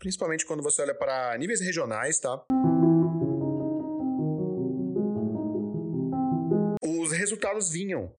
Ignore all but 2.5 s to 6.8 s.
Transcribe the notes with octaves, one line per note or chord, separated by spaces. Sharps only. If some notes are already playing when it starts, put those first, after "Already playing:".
Already playing: C4
E3
E4
E4
C#3
D#4
D#4
D#4
C4
D#3
F#3
C3
F#3
G#3
A2
D#4
G#3
E3
C3
C4
E3
G#3